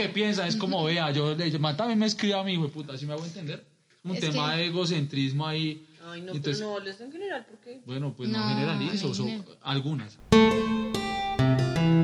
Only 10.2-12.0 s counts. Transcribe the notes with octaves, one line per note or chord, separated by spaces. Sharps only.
A3
C5
G4
C3
F4
E3